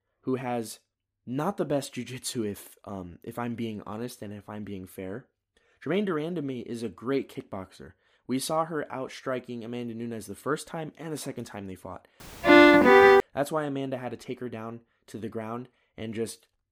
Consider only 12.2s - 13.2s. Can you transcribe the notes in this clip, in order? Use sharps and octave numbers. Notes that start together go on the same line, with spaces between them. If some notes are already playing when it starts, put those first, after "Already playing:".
D4 F4
B3 G4